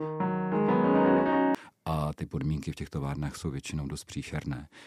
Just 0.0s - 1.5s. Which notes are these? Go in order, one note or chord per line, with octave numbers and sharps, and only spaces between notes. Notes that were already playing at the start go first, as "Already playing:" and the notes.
Already playing: D#3
F#3
D#3 G#3
F#3 B3
G#3 C#4
B3 D#4
C#4 F#4
C#4 F#4
D#4
C#4 F#4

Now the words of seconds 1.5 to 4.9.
A ty podmínky v těch továrnách jsou většinou dost příšerné.